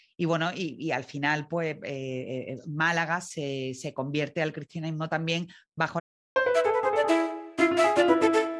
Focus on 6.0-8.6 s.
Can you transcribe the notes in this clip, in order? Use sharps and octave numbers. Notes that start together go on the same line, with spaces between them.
C5
B4
E5
G#4 A4
B4
G#4 C5
A4 D5
E4 G#4
E4 F4
F4
E5
G#4
F4 D5
E4 B4
E4 A4
A4